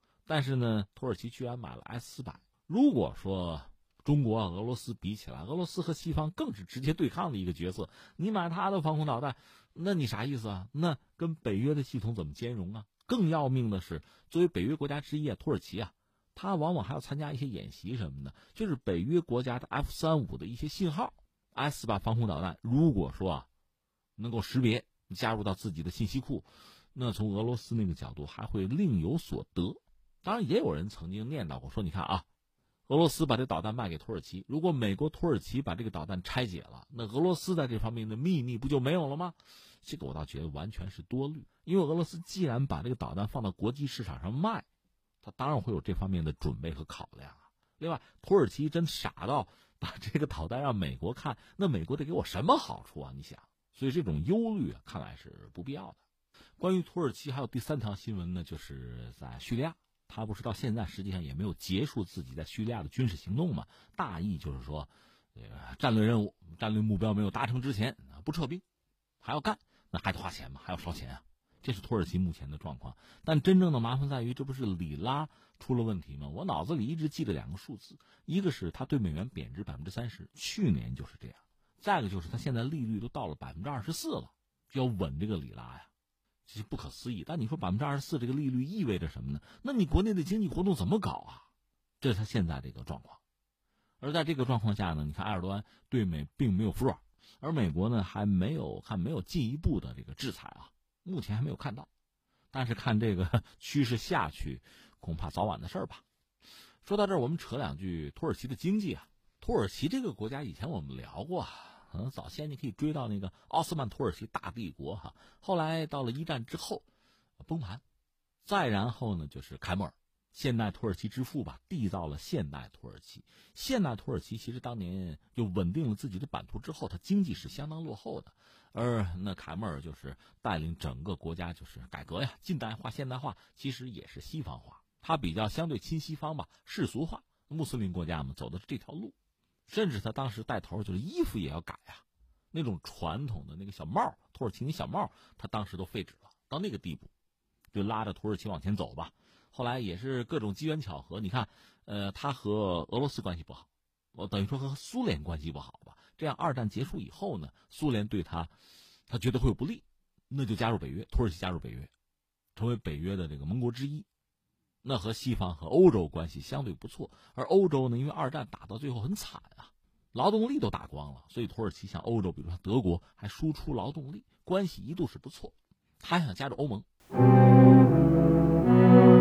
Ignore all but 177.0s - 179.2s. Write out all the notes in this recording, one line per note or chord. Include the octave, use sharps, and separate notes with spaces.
B2 G3 C4
C#2 C#3 E3
B2 F#3 B3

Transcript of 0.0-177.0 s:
但是呢，土耳其居然买了 S 四百。如果说中国、俄罗斯比起来，俄罗斯和西方更是直接对抗的一个角色，你买他的防空导弹，那你啥意思啊？那跟北约的系统怎么兼容啊？更要命的是，作为北约国家之一啊，土耳其啊。他往往还要参加一些演习什么的，就是北约国家的 F 三五的一些信号，S 八防空导弹，如果说啊 能够识别加入到自己的信息库，那从俄罗斯那个角度还会另有所得。当然，也有人曾经念叨过，说你看啊，俄罗斯把这导弹卖给土耳其，如果美国、土耳其把这个导弹拆解了，那俄罗斯在这方面的秘密不就没有了吗？这个我倒觉得完全是多虑，因为俄罗斯既然把这个导弹放到国际市场上卖。他当然会有这方面的准备和考量啊。另外，土耳其真傻到把这个导弹让美国看，那美国得给我什么好处啊？你想，所以这种忧虑，看来是不必要的。关于土耳其，还有第三条新闻呢，就是在叙利亚，他不是到现在实际上也没有结束自己在叙利亚的军事行动嘛？大意就是说，呃，战略任务、战略目标没有达成之前，不撤兵，还要干，那还得花钱嘛，还要烧钱啊。这是土耳其目前的状况。但真正的麻烦在于，这不是里拉出了问题吗？我脑子里一直记得两个数字，一个是它对美元贬值百分之三十，去年就是这样；再一个就是它现在利率都到了百分之二十四了，要稳这个里拉呀，这是不可思议。但你说百分之二十四这个利率意味着什么呢？那你国内的经济活动怎么搞啊？这是他现在这个状况。而在这个状况下呢，你看埃尔多安对美并没有服软，而美国呢还没有看没有进一步的这个制裁啊，目前还没有看到。但是看这个 趋势下去，恐怕早晚的事儿吧。说到这儿，我们扯两句土耳其的经济啊。土耳其这个国家以前我们聊过，可能早先你可以追到那个奥斯曼土耳其大帝国哈，后来到了一战之后崩盘，再然后呢就是凯末尔。现代土耳其之父吧，缔造了现代土耳其。现代土耳其其实当年就稳定了自己的版图之后，它经济是相当落后的。而那凯末尔就是带领整个国家就是改革呀，近代化、现代化，其实也是西方化。他比较相对亲西方吧，世俗化。穆斯林国家嘛，走的是这条路。甚至他当时带头就是衣服也要改啊，那种传统的那个小帽，土耳其那小帽，他当时都废止了，到那个地步，就拉着土耳其往前走吧。后来也是各种机缘巧合，你看，呃，他和俄罗斯关系不好，我等于说和苏联关系不好吧。这样二战结束以后呢，苏联对他，他觉得会有不利，那就加入北约，土耳其加入北约，成为北约的这个盟国之一。那和西方和欧洲关系相对不错，而欧洲呢，因为二战打到最后很惨啊，劳动力都打光了，所以土耳其向欧洲，比如说德国，还输出劳动力，关系一度是不错。他还想加入欧盟。